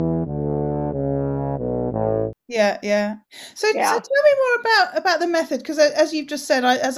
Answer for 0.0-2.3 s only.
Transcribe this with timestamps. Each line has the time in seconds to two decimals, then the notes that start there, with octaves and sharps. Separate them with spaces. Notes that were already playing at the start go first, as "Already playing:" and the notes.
Already playing: E2 E3
0.25 D2 D3
0.93 C#2 C#3
1.58 B1 B2
1.91 A1 A2